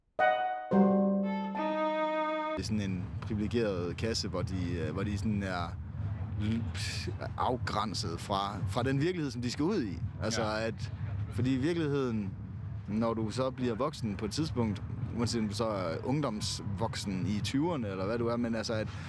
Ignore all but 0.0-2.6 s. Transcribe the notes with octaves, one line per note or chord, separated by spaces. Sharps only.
D#5 F#5
G3 F#4 C5
A4
D#4 A5